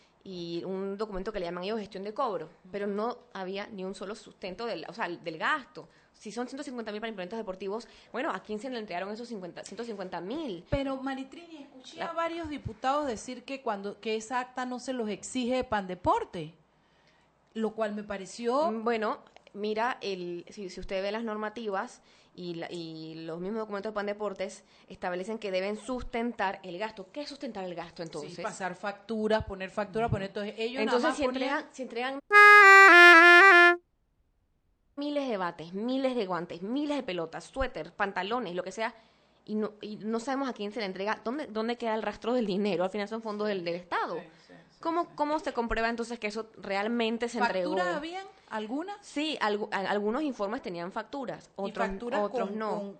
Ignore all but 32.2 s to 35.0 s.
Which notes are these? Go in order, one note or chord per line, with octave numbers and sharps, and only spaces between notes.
G#4
G4
E4
F4
E4
F4
G4
F4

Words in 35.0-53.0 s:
miles de bates, miles de guantes, miles de pelotas, suéter, pantalones, lo que sea, y no, y no sabemos a quién se le entrega, ¿dónde, dónde queda el rastro del dinero? Al final son fondos del, del Estado. ¿Cómo, ¿Cómo se comprueba entonces que eso realmente se entregó? ¿Facturas habían algunas? Sí, a- algunos informes tenían facturas, ¿Y otros, facturas otros con, no.